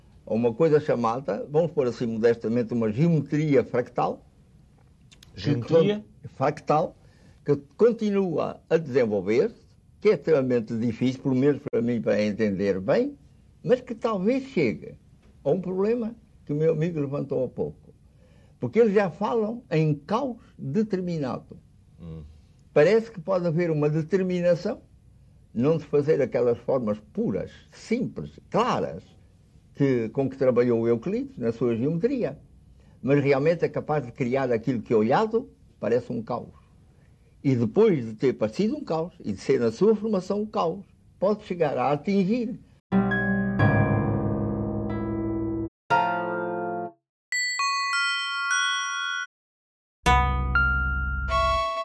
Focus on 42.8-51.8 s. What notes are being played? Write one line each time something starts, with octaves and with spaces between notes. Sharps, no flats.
B1 G3
G#6
G#1 C#2 A2 C#4 G#6 D7
E4
A2 F3 F5 A#5
B6
C#6
F6
F#6
F#1 C2 B3
F6
E5 C#6